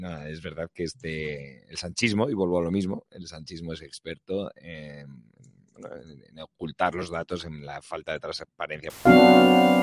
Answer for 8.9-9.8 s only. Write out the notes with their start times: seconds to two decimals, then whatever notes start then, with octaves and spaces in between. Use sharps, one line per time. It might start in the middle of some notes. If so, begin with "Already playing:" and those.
9.05 F#3 B3 C4 D4 F#4 F5